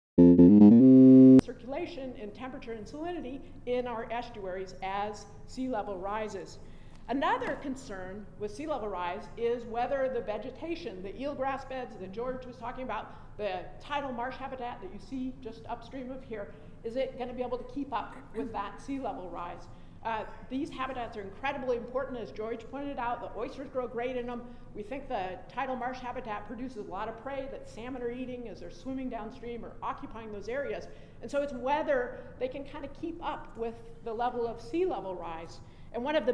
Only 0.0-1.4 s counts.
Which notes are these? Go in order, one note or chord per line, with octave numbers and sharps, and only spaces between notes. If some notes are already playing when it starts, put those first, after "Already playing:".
F2
F2
G#2
G#2
A#2
C3